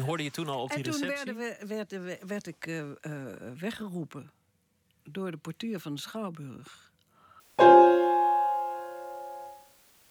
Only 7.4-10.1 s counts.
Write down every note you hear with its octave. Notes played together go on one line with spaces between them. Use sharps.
F4 C5 C#5 G#5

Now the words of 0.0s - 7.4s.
hoorde je toen al op die receptie? En toen werd, werd, werd ik uh, uh, weggeroepen door de portier van de Schouwburg.